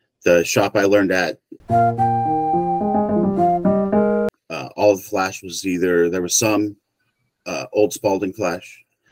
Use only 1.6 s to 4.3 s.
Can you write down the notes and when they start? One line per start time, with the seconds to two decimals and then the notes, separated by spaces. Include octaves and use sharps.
1.69 A#2 F5
1.98 A#2 G5
2.25 D#3
2.53 F3
2.81 G#3
2.94 G#3
3.09 G#3
3.16 F3
3.23 G3
3.37 F3 F5
3.64 G3 D#5
3.92 G#3 A#4